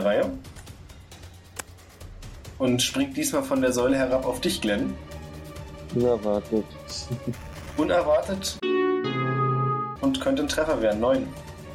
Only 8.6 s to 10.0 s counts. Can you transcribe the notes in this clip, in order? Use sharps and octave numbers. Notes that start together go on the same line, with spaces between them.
A#1 F#4
A1 C3 G#4